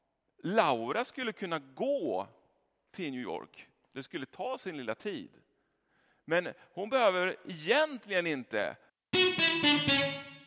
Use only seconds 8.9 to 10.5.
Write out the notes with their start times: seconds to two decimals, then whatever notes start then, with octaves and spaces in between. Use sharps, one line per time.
9.15 F#4
9.39 E4
9.63 D4
9.88 C#4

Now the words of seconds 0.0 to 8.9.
Laura skulle kunna gå till New York. Det skulle ta sin lilla tid. Men hon behöver egentligen inte